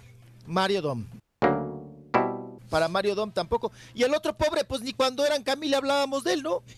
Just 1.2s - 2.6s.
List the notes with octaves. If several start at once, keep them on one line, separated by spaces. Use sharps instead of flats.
D2 C#3 F#3 A#3
B2 G3 C4 E4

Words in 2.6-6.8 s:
Para Mario Dom tampoco. Y el otro pobre, pues ni cuando eran Camila hablábamos de él, ¿no?